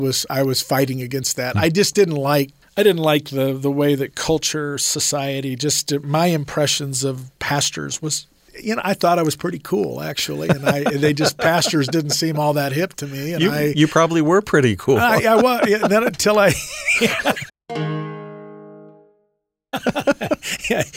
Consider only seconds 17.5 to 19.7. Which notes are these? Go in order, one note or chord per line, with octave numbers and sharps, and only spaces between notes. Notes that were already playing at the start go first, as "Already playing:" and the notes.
A#3
D#3 G#3